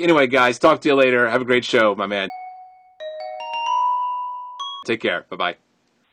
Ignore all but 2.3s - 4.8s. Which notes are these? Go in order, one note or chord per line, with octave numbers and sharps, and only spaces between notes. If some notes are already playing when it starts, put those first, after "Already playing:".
Already playing: F#5
D#5
F#5
A#5
A#5
B5
C#6